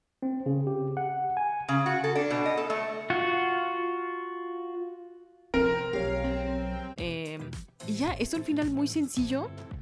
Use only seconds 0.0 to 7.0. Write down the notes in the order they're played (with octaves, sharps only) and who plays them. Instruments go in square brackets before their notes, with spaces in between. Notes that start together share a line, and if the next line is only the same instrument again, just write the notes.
[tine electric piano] C4
C#3
G4
F#5
G#5
[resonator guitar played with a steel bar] C#3
F#4
A4
D4
B2
D#5
A4
A3
[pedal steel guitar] F4 F#4 F#5
[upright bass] C3 F3 [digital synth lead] C4 [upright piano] A#4
[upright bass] B1 F#3 [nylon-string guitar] G4 G#4 C#5 [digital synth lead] F5
[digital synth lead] C4